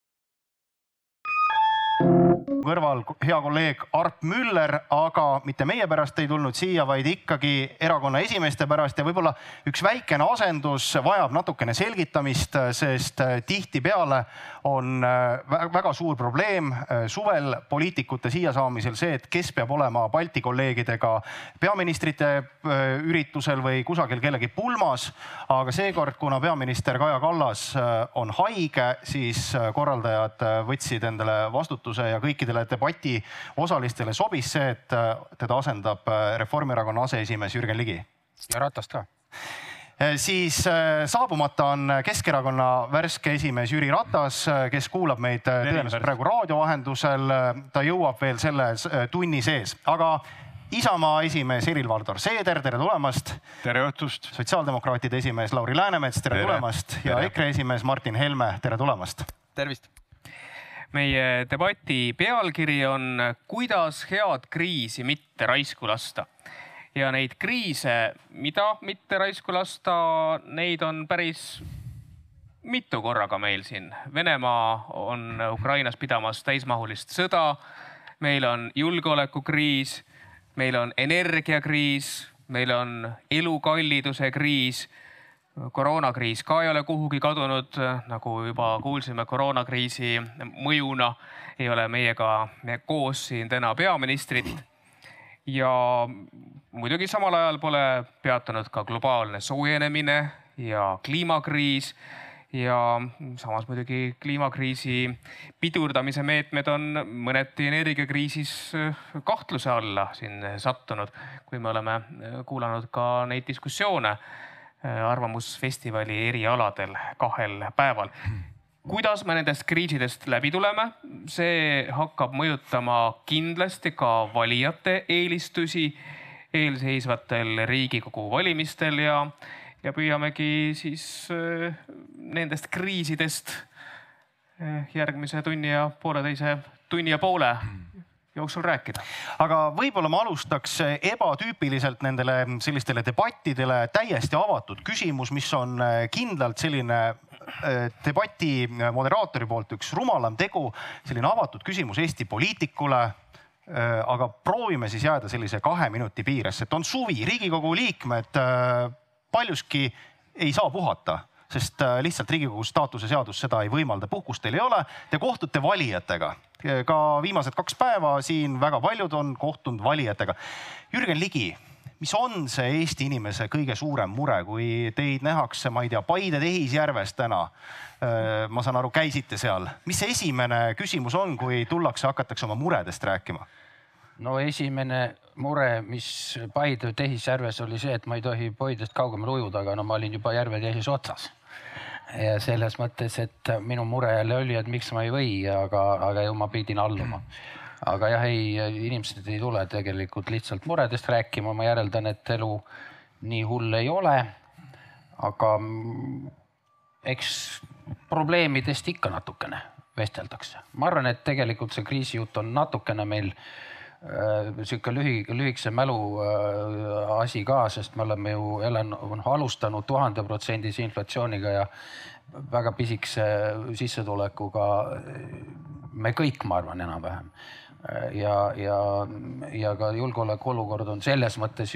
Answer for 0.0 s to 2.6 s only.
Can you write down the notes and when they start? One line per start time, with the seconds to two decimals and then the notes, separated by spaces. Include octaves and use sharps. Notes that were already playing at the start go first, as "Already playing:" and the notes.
1.25 D#6
1.50 A5 G#6
2.00 C#3 F3 C4 E4 F4
2.48 C#4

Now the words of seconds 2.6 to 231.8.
kõrval hea kolleeg Art Müller, aga mitte meie pärast ei tulnud siia, vaid ikkagi erakonna esimeeste pärast ja võib-olla üks väikene asendus vajab natukene selgitamist, sest tihtipeale on väga suur probleem suvel poliitikute siia saamisel see, et kes peab olema Balti kolleegidega peaministrite Äh, üritusel või kusagil kellegi pulmas. aga seekord, kuna peaminister Kaja Kallas äh, on haige, siis äh, korraldajad võtsid endale vastutuse ja kõikidele debati osalistele sobis see, et teda asendab Reformierakonna aseesimees Jürgen Ligi. ja Ratast ka siis saabumata on Keskerakonna värske esimees Jüri Ratas, kes kuulab meid tõenäoliselt praegu raadio vahendusel. ta jõuab veel selle tunni sees, aga Isamaa esimees Helir-Valdor Seeder, tere tulemast. tere õhtust. sotsiaaldemokraatide esimees Lauri Läänemets, tere, tere. tulemast ja tere. EKRE esimees Martin Helme, tere tulemast. tervist. meie debati pealkiri on kuidas head kriisi mitte raisku lasta ja neid kriise, mida mitte raisku lasta, neid on päris mitu korraga meil siin. Venemaa on Ukrainas pidamas täismahulist sõda. meil on julgeolekukriis meil on energiakriis, meil on elukalliduse kriis. koroonakriis ka ei ole kuhugi kadunud, nagu juba kuulsime, koroonakriisi mõjuna ei ole meiega me koos siin täna peaministrit. ja muidugi samal ajal pole peatunud ka globaalne soojenemine ja kliimakriis ja samas muidugi kliimakriisi pidurdamise meetmed on mõneti energiakriisis äh, kahtluse alla siin sattunud, kui me oleme äh, kuulanud ka neid diskussioone äh, Arvamusfestivali erialadel kahel päeval. kuidas me nendest kriisidest läbi tuleme, see hakkab mõjutama kindlasti ka valijate eelistusi eelseisvatel Riigikogu valimistel ja ja püüamegi siis äh, nendest kriisidest äh, järgmise tunni ja pooleteise tunni ja poole jooksul rääkida. aga võib-olla ma alustaks ebatüüpiliselt nendele sellistele debattidele. Täiesti avatud küsimus, mis on äh, kindlalt selline debati moderaatori poolt üks rumalam tegu, selline avatud küsimus Eesti poliitikule. Aga proovime siis jääda sellise kahe minuti piiresse, et on suvi, Riigikogu liikmed paljuski ei saa puhata sest äh, lihtsalt Riigikogu staatuse seadus seda ei võimalda, puhkust teil ei ole. Te kohtute valijatega, ka viimased kaks päeva siin väga paljud on kohtunud valijatega. Jürgen Ligi, mis on see Eesti inimese kõige suurem mure, kui teid nähakse, ma ei tea, Paide tehisjärves täna? Äh, ma saan aru, käisite seal, mis see esimene küsimus on, kui tullakse, hakatakse oma muredest rääkima? No esimene mure, mis Paide tehisjärves oli see, et ma ei tohi Paidest kaugemal ujuda, aga no ma olin juba järve teises otsas. ja selles mõttes, et minu mure jälle oli, et miks ma ei või, aga, aga ju ma pidin alluma. aga jah, ei, inimesed ei tule tegelikult lihtsalt muredest rääkima, ma järeldan, et elu nii hull ei ole. aga eks probleemidest ikka natukene vesteldakse. ma arvan, et tegelikult see kriisijutt on natukene meil sihuke lühi, lühikese mälu äh, asi ka, sest me oleme ju elanud, alustanud tuhandeprotsendise inflatsiooniga ja väga pisikese sissetulekuga. me kõik, ma arvan, enam-vähem ja, ja, ja ka julgeolekuolukord on selles mõttes